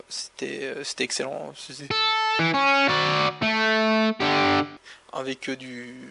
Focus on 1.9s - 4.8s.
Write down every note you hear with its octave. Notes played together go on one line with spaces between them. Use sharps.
A4
E3
C#4
F#4 D5
A3
D3 G4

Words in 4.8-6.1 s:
Avec du.